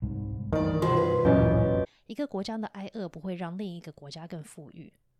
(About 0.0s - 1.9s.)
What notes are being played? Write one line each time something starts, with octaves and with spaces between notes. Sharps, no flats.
C2 G#2
D2 G2 D#3 E3 D5
B2 F4 F#4 C5 C6
B4
D1 F#2 A#2 E3 C#4 C#5 D#5